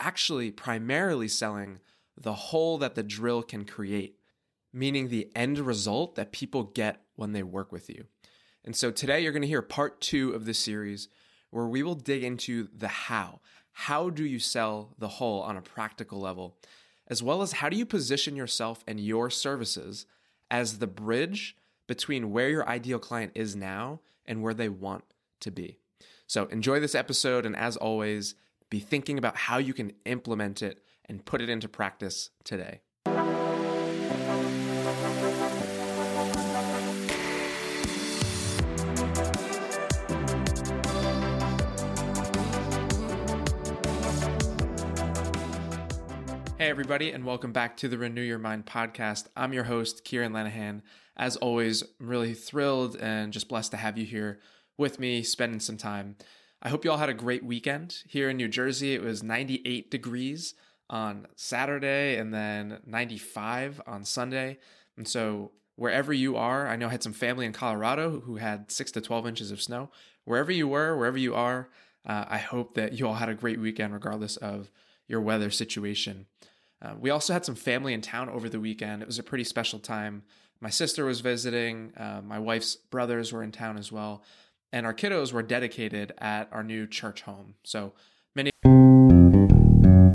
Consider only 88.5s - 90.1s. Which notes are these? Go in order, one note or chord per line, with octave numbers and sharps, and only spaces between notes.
C3
F2
G2
D#1
F#2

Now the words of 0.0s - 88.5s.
actually primarily selling the hole that the drill can create, meaning the end result that people get when they work with you. And so today you're going to hear part two of this series where we will dig into the how. How do you sell the hole on a practical level? As well as how do you position yourself and your services as the bridge between where your ideal client is now and where they want to be. So enjoy this episode. And as always, be thinking about how you can implement it and put it into practice today. Hey, everybody, and welcome back to the Renew Your Mind podcast. I'm your host, Kieran Lenahan. As always, I'm really thrilled and just blessed to have you here with me, spending some time. I hope you all had a great weekend. Here in New Jersey, it was 98 degrees on Saturday and then 95 on Sunday. And so, wherever you are, I know I had some family in Colorado who had 6 to 12 inches of snow. Wherever you were, wherever you are, uh, I hope that you all had a great weekend regardless of your weather situation. Uh, we also had some family in town over the weekend. It was a pretty special time. My sister was visiting, uh, my wife's brothers were in town as well, and our kiddos were dedicated at our new church home. So many